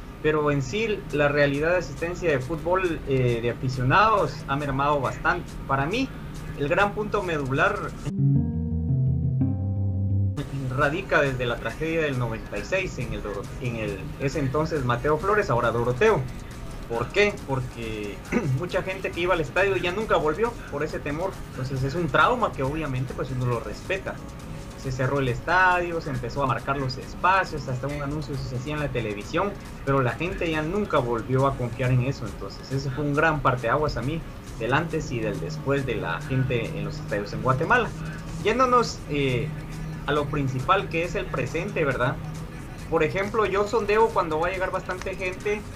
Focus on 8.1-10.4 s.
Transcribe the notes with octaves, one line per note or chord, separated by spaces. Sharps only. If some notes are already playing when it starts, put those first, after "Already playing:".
Already playing: G3
C#3
E2 A#3
E2
E2
C3
E2
C3
G2 C4
G2
G2
G2
G2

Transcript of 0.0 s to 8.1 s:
Pero en sí la realidad de asistencia de fútbol eh, de aficionados ha mermado bastante. Para mí el gran punto medular